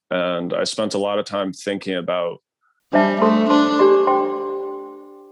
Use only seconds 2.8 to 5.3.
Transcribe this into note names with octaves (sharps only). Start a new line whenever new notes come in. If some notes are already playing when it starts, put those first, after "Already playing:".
G3 D4 C5 E5 A5
A3 A4 C5 A5 C6
D4 C5 A5 C6
D4 G4 D5 C6
C5 G5 C6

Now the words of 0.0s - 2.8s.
And I spent a lot of time thinking about